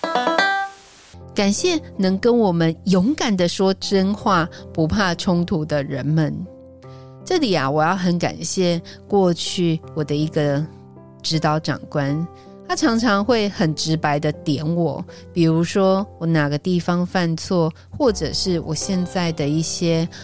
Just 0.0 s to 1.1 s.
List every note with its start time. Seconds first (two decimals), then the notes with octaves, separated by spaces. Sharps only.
0.04 E4
0.15 B3
0.27 E4
0.38 G4